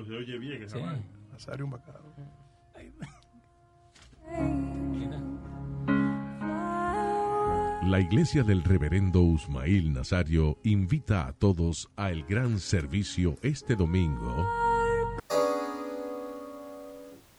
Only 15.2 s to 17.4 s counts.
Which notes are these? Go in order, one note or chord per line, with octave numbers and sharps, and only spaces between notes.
B3 C#4 D4 G#4 D5 A#5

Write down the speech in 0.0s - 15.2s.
Se oye bien esa Sí. Nazario un bacano. La iglesia del reverendo Usmail Nazario invita a todos a el gran servicio este domingo,